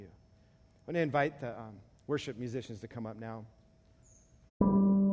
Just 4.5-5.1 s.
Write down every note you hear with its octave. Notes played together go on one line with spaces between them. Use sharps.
G3